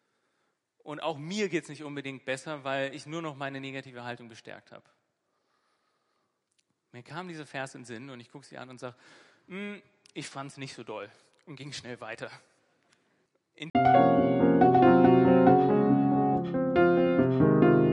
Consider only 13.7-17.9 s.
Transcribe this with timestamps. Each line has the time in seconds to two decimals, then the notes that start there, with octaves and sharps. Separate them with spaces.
13.75 C3 F5
13.85 F#5
13.94 F3 A#3 C#4 C#5 F5
14.18 C3
14.39 F3 A#3 C#4
14.61 C3 F#4
14.75 F#4
14.82 C4 F4
14.87 F#3
15.04 C3 F#4
15.25 F#3 C4
15.47 C#3 F#4
15.69 G#3 C#4
15.90 C#3
16.11 G#3 C#4
16.32 F3
16.54 C4
16.76 F3 F4
16.97 C4
17.18 C3
17.40 D#3 G#3
17.62 C3 F4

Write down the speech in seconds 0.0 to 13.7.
Und auch mir geht es nicht unbedingt besser, weil ich nur noch meine negative Haltung bestärkt habe. Mir kam dieser Vers in den Sinn und ich gucke sie an und sage, hm, ich fand es nicht so doll und ging schnell weiter. In